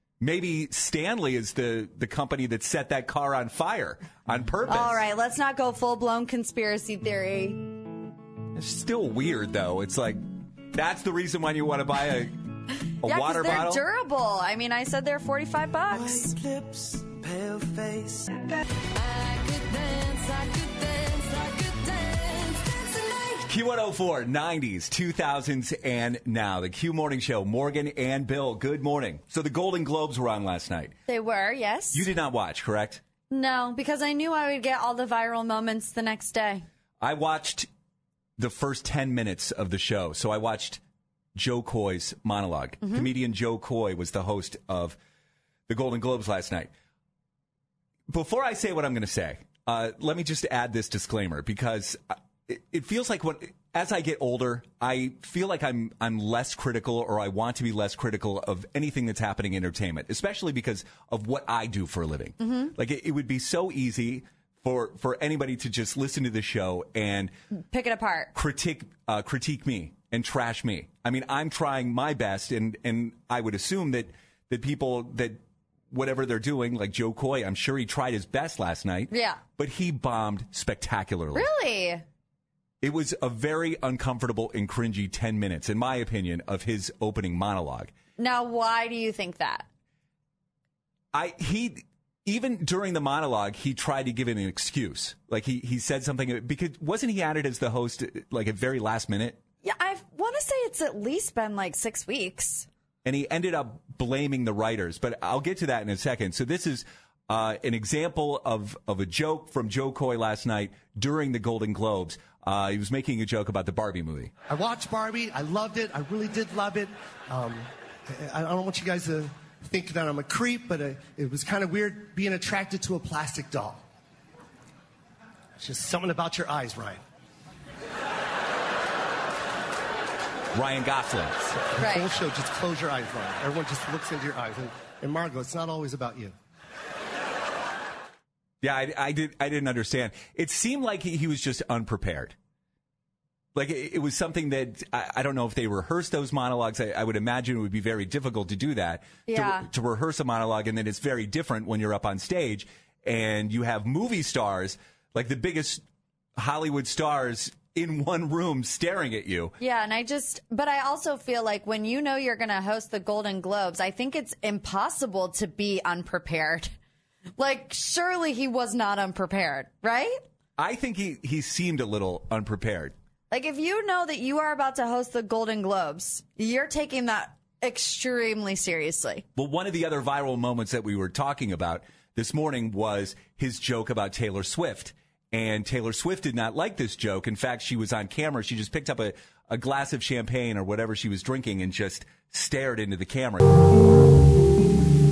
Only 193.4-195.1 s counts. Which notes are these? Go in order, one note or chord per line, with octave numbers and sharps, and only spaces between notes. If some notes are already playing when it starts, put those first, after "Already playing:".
Already playing: F#2 C#3 G4 A#4
E3
A3
C#3
D2
F3
G#3
D3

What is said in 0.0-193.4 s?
Maybe Stanley is the, the company that set that car on fire on purpose. All right, let's not go full blown conspiracy theory. It's still weird, though. It's like, that's the reason why you want to buy a, a yeah, water they're bottle? durable. I mean, I said they're 45 bucks. Lips, pale face. I could dance, I could dance, I could dance, dance tonight. Q104, 90s, 2000s, and now. The Q Morning Show, Morgan and Bill. Good morning. So the Golden Globes were on last night. They were, yes. You did not watch, correct? No, because I knew I would get all the viral moments the next day. I watched the first 10 minutes of the show. So I watched Jo Koy's monolog Mm-hmm. Comedian Jo Koy was the host of the Golden Globes last night. Before I say what I'm going to say, uh, let me just add this disclaimer because uh, it, it feels like when, as I get older, I feel like I'm I'm less critical, or I want to be less critical of anything that's happening in entertainment, especially because of what I do for a living. Like it, it would be so easy for for anybody to just listen to the show and Pick it apart. critique uh, critique me and trash me. I mean, I'm trying my best, and and I would assume that that people that whatever they're doing, like Jo Koy, I'm sure he tried his best last night. Yeah. but he bombed spectacularly. Really? It was a very uncomfortable and cringy 10 minutes, in my opinion, of his opening monologue. Now, why do you think that? I he even during the monologue he tried to give it an excuse. Like he he said something because wasn't he added as the host like at very last minute? Yeah, I want to say it's at least been like six weeks. And he ended up blaming the writers, but I'll get to that in a second. So this is uh, an example of of a joke from Jo Koy last night during the Golden Globes. Uh, he was making a joke about the Barbie movie. I watched Barbie. I loved it. I really did love it. Um, I, I don't want you guys to think that I'm a creep, but uh it was kind of weird being attracted to a plastic doll. It's just something about your eyes, Ryan. Ryan Gosling. The whole show, just close your eyes, Ryan. Everyone just looks into your eyes. And, and Margot, it's not always about you. Yeah, I, I did. I didn't understand. It seemed like he, he was just unprepared. Like it, it was something that I, I don't know if they rehearsed those monologues. I, I would imagine it would be very difficult to do that. Yeah. To, to rehearse a monologue, and then it's very different when you're up on stage and you have movie stars, like the biggest Hollywood stars, in one room staring at you. Yeah, and I just, but I also feel like when you know you're going to host the Golden Globes, I think it's impossible to be unprepared. Like, surely he was not unprepared, right? I think he he seemed a little unprepared. Like, if you know that you are about to host the Golden Globes, you're taking that extremely seriously. Well, one of the other viral moments that we were talking about this morning was his joke about Taylor Swift. And Taylor Swift did not like this joke. In fact, she was on camera. She just picked up a, a glass of champagne or whatever she was drinking and just stared into the camera.